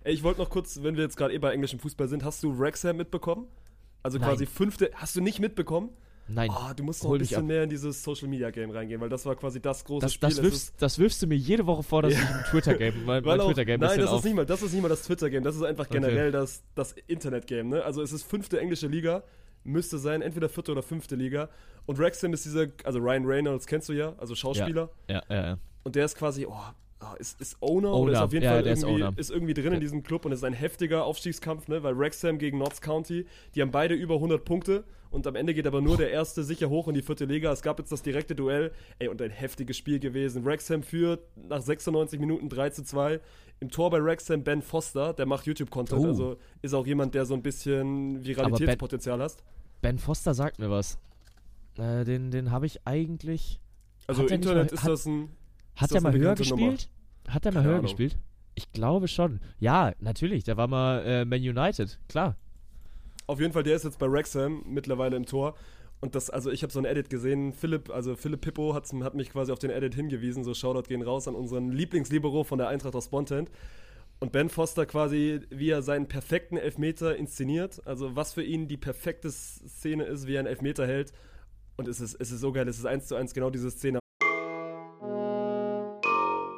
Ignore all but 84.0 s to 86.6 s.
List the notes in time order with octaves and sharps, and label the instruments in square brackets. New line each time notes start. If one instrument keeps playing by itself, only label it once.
[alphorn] E3 [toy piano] G#4 A4 C#6 [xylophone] C7
[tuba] B2 [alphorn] G#3
[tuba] F#1 [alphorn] A#4 [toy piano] C6 D6 [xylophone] D#7